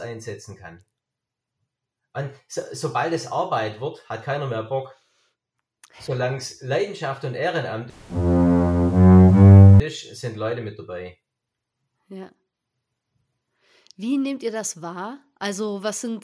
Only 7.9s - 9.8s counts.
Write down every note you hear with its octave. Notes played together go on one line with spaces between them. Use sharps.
F2
F#2
G2